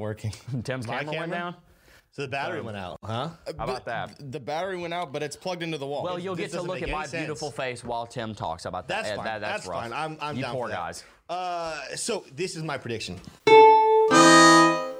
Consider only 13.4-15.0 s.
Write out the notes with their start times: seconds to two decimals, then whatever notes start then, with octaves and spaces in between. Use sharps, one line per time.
13.47 A4
14.11 E3 C4 D#5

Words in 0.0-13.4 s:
working. Tim's My camera, went down? So the battery went out, huh? How about that? The battery went out, but it's plugged into the wall. Well, you'll This get to look at my sense. beautiful face while Tim talks about that. That's fine. that- that's rough. fine. I'm, I'm you down poor for that. guys. Uh, so this is my prediction: